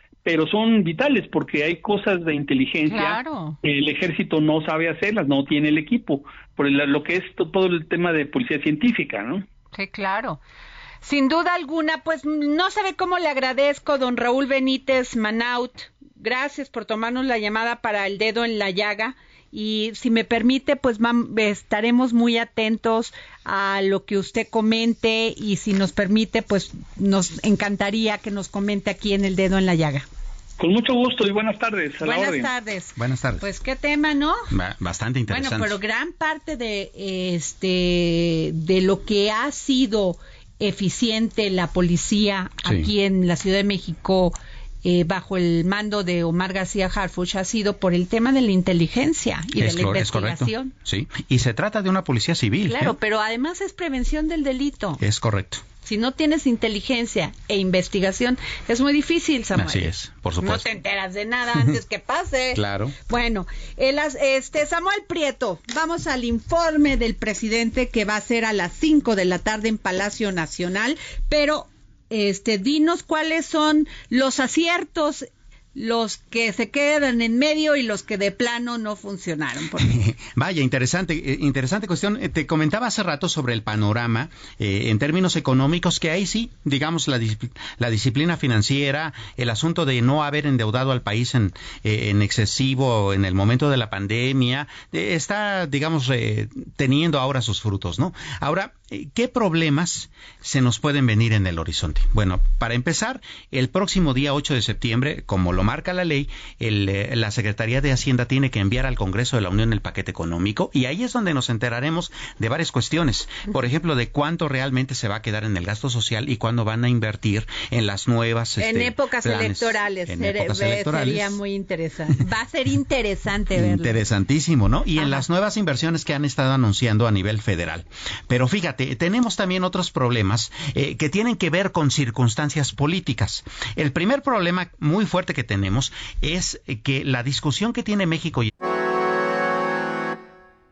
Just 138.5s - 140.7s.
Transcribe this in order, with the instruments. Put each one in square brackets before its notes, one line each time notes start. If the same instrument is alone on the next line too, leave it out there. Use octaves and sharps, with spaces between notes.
[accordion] E3 F#3 A3 C4 F#4 C#5